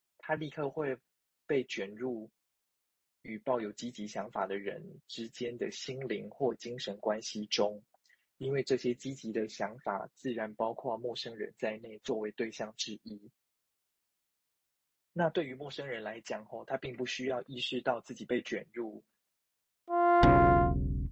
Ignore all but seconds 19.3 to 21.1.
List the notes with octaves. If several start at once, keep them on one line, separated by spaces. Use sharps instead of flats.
F4
E1 B1 C#3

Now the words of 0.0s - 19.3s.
他立刻会被卷入。与抱有积极想法的人之间的心灵或精神关系中，因为这些积极的想法自然包括陌生人在内作为对象之一。那对于陌生人来讲，吼，他并不需要意识到自己被卷入